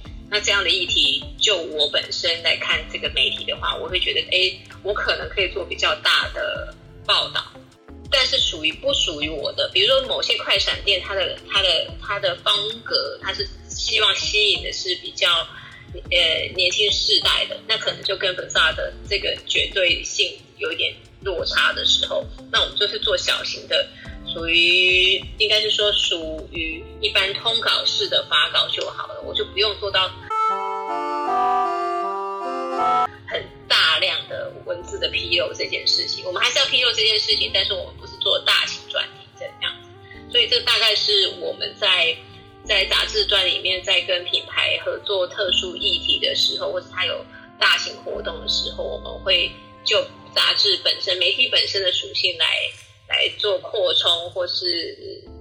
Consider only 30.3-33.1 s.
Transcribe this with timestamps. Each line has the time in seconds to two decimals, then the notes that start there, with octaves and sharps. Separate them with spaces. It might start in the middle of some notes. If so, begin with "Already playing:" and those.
Already playing: A4
30.49 G3
30.88 D4 F4
31.26 B3 G4
31.64 F4
32.02 G3
32.40 C4 F4
32.71 G4
32.77 B3 A4